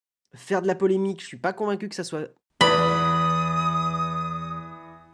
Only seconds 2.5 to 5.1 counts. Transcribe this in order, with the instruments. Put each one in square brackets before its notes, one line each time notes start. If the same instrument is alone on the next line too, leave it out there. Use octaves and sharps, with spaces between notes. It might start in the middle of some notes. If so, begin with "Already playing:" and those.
[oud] E2 [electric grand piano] E3 B4 D5 [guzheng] B5 [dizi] D#6